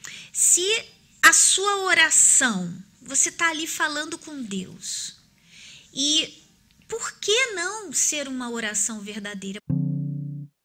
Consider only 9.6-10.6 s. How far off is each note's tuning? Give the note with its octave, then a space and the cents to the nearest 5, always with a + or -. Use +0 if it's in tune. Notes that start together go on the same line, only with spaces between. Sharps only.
D3 -35 F3 +0 C4 -15